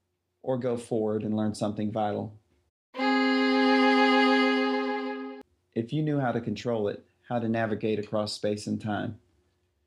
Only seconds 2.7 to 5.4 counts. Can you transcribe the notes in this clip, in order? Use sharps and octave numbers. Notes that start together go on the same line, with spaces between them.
C4 G#4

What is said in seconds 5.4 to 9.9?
If you knew how to control it, how to navigate across space and time.